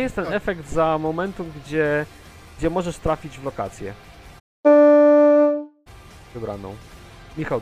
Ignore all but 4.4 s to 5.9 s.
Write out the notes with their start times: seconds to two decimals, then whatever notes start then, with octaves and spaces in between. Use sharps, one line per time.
4.65 D4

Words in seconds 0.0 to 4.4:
jest ten Tak. efekt za momentum, gdzie, gdzie możesz trafić w lokację